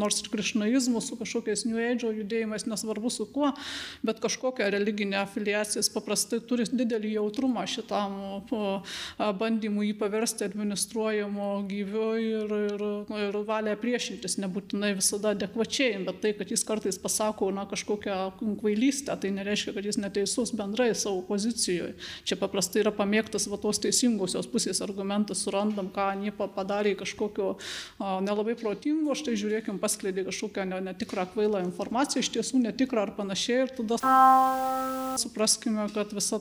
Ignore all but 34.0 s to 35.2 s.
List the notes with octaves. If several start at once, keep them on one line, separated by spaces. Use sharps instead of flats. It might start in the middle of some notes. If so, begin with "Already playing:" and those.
C4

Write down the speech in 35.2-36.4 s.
supraskime, kad visa